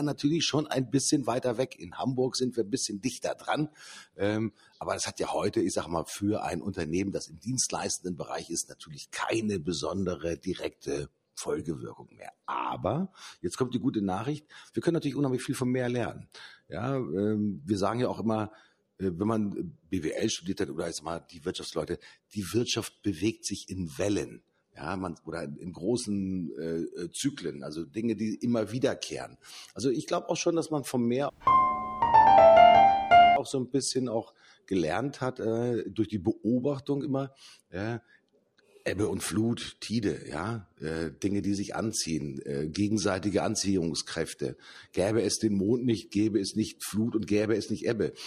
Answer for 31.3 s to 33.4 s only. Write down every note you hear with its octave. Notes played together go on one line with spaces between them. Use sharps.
C6
A#5
A5
G5
E5
F5
G5
F5